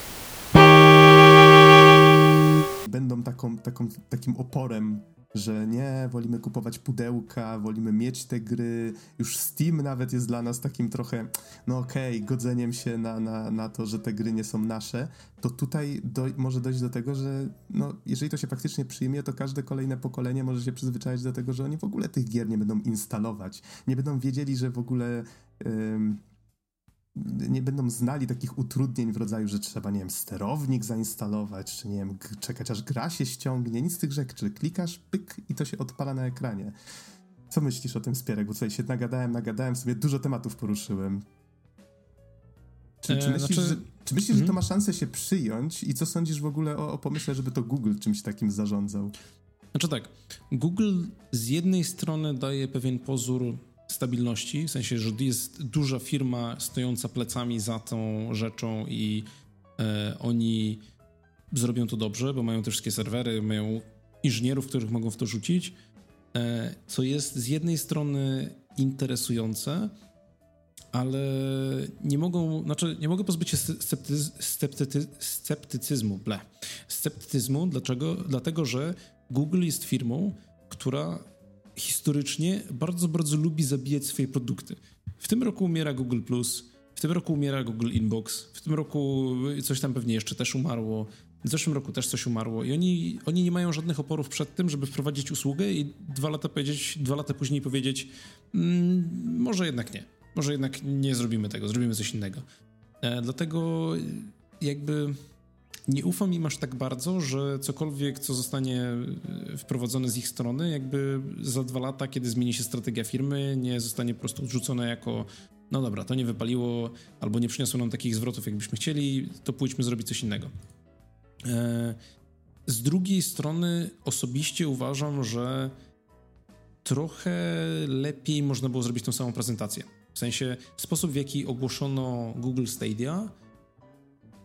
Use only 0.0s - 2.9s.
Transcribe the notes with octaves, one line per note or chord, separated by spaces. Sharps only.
D#3 G4 C#5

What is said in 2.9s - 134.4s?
będą taką, taką, takim oporem że nie, wolimy kupować pudełka, wolimy mieć te gry. Już Steam nawet jest dla nas takim trochę, no okej, okay, godzeniem się na, na, na to, że te gry nie są nasze. To tutaj do, może dojść do tego, że no, jeżeli to się faktycznie przyjmie, to każde kolejne pokolenie może się przyzwyczaić do tego, że oni w ogóle tych gier nie będą instalować. Nie będą wiedzieli, że w ogóle nie będą znali takich utrudnień w rodzaju, że trzeba, nie wiem, sterownik zainstalować, czy nie wiem, czekać aż gra się ściągnie, nic z tych rzeczy. Klikasz, pyk i to się odpala na ekranie. Co myślisz o tym Spierek? Bo tutaj się nagadałem, nagadałem, sobie dużo tematów poruszyłem. Czy, czy e, myślisz, znaczy... że, czy myślisz że to mhm. ma szansę się przyjąć i co sądzisz w ogóle o, o pomyśle, żeby to Google czymś takim zarządzał? Znaczy tak, Google z jednej strony daje pewien pozór stabilności, w sensie, że jest duża firma stojąca plecami za tą rzeczą i e, oni zrobią to dobrze, bo mają te wszystkie serwery, mają inżynierów, których mogą w to rzucić, e, co jest z jednej strony interesujące, ale nie mogą, znaczy nie mogę pozbyć się sceptycy, sceptycyzmu, ble. Sceptycyzmu, dlaczego? Dlatego, że Google jest firmą, która historycznie bardzo, bardzo lubi zabijać swoje produkty. W tym roku umiera Google w tym roku umiera Google Inbox, w tym roku coś tam pewnie jeszcze też umarło, w zeszłym roku też coś umarło i oni, oni nie mają żadnych oporów przed tym, żeby wprowadzić usługę i dwa lata powiedzieć, dwa lata później powiedzieć mmm, może jednak nie, może jednak nie zrobimy tego, zrobimy coś innego. E, dlatego jakby nie ufam im aż tak bardzo, że cokolwiek, co zostanie e, wprowadzone z ich strony, jakby za dwa lata, kiedy zmieni się strategia firmy, nie zostanie po prostu odrzucone jako no dobra, to nie wypaliło, albo nie przyniosło nam takich zwrotów, jakbyśmy chcieli, to pójdźmy zrobić coś innego. E, z drugiej strony osobiście uważam, że trochę lepiej można było zrobić tą samą prezentację. W sensie sposób, w jaki ogłoszono Google Stadia,